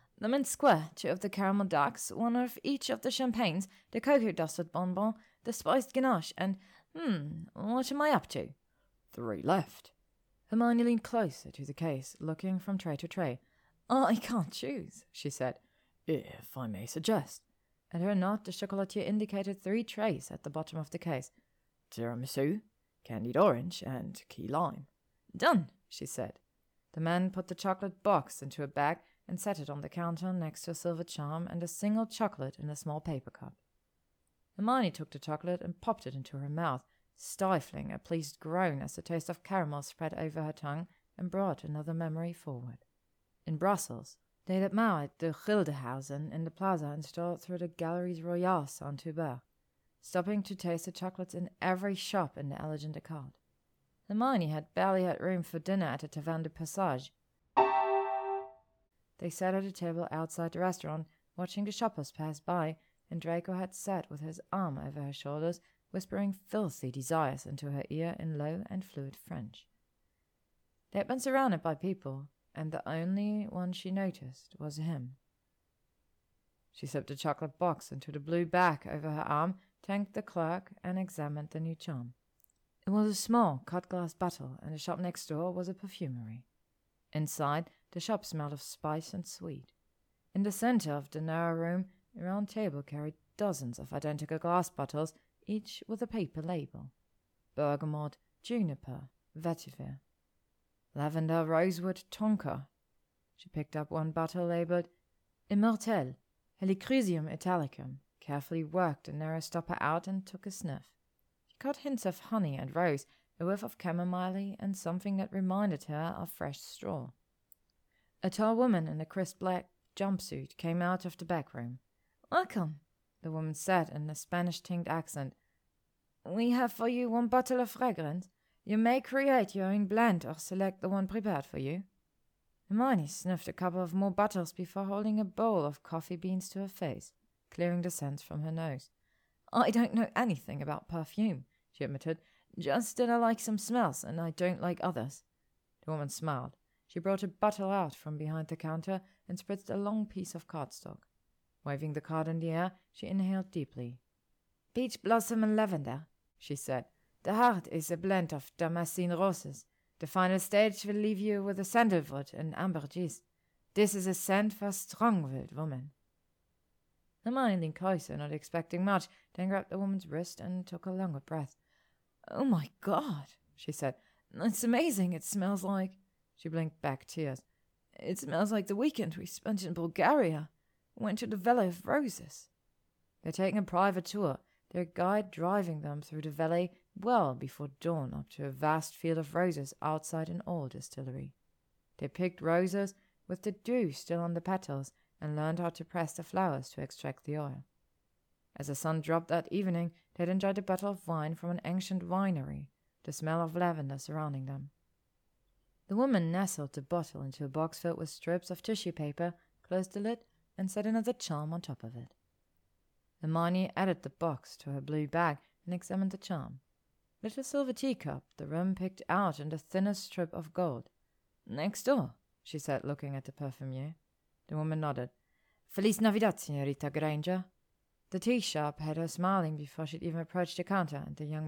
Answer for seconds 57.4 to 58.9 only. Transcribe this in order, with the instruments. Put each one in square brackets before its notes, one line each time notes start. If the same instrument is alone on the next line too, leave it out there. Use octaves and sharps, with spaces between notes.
[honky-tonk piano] G4 E5 A5 A#5 C#6